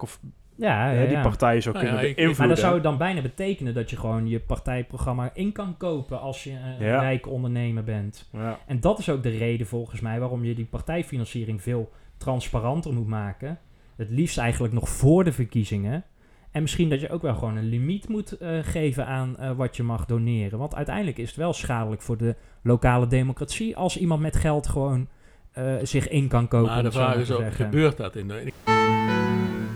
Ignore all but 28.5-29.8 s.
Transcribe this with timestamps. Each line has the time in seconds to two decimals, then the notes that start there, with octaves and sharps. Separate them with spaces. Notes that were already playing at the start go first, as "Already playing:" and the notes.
28.67 A2 A4
28.87 A2
29.08 F#3 B4
29.28 A2
29.48 A2